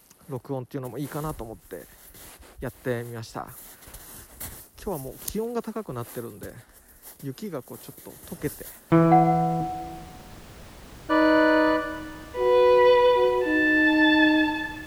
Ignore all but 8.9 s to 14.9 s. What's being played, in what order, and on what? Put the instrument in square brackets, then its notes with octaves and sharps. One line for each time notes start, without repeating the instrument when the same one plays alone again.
[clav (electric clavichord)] E3
[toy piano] F#5
[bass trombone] D#4 [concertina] B4 D5 F#6
[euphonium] F#4 [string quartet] B4
[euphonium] F#4
[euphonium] D#4 [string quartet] A5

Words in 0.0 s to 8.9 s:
録音っていうのもいいかなと思ってやってみました。今日はもう気温が高くなってるんで雪がこうちょっと溶けて